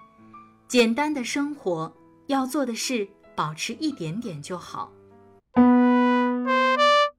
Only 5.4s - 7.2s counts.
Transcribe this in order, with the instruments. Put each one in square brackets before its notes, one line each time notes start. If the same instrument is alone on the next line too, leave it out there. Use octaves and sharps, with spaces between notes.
[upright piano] B3 [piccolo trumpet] B4
[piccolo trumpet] C5
D5